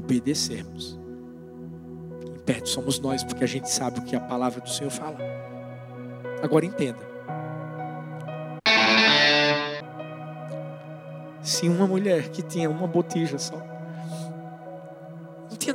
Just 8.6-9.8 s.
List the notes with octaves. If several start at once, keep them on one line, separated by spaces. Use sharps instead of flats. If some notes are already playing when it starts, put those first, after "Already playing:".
A3
A2
A2
A3
D3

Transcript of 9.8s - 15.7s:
Se uma mulher que tinha uma botija só, não tinha